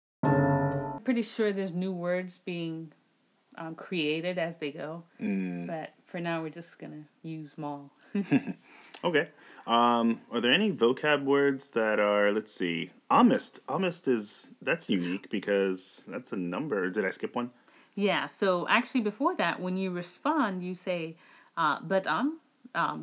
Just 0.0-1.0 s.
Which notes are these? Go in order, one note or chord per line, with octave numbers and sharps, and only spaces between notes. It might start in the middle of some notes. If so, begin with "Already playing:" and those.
G1 C#3 A5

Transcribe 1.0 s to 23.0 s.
pretty sure there's new words being um, created as they go. Mm. But for now, we're just gonna use mall. Okay. Um, are there any vocab words that are, let's see, amist? Amist is, that's unique because that's a number. Did I skip one? Yeah. So actually, before that, when you respond, you say uh, um,